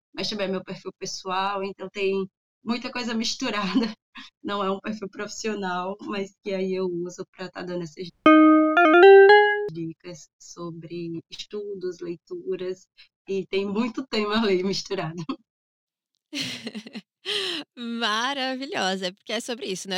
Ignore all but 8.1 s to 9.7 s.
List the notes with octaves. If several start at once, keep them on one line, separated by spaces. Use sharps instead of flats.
D#4
F4
D#4
F4
G4
G#4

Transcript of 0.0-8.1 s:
mas também é meu perfil pessoal, então tem muita coisa misturada. Não é um perfil profissional, mas que aí eu uso para estar tá dando essas